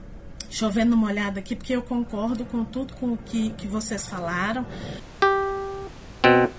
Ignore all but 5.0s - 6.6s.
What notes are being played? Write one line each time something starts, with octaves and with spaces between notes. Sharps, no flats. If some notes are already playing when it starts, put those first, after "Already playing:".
G4
B2 C4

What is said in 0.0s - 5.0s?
chovendo uma olhada aqui porque eu concordo com tudo com o que, que vocês falaram,